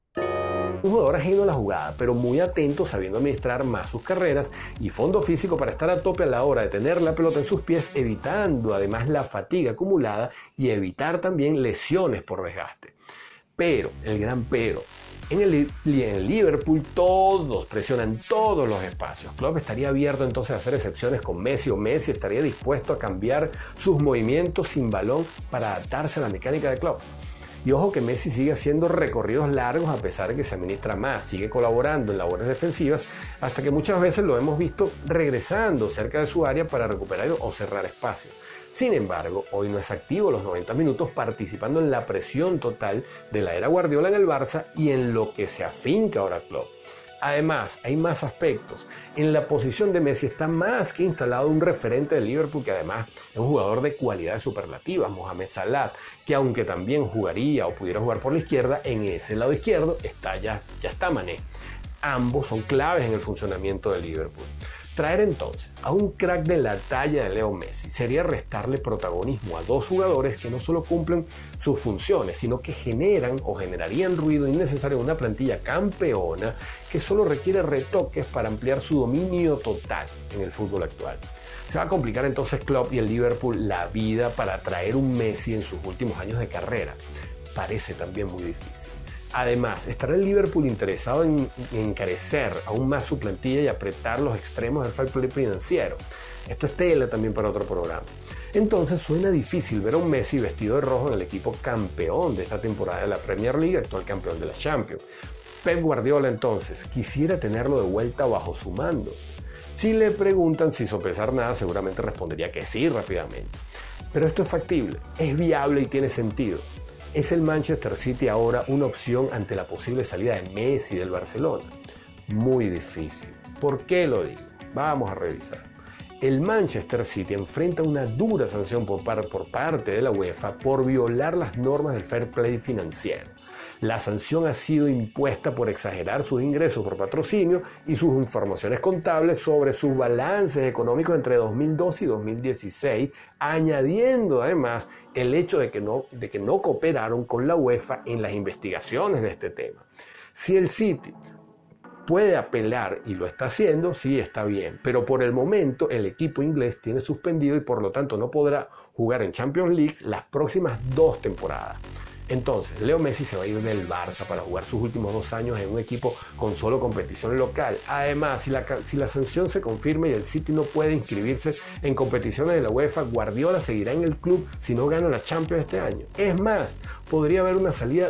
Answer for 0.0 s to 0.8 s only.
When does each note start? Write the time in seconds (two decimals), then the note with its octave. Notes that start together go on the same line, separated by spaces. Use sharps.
0.17 C#2 F#2 F4 F#4 D#5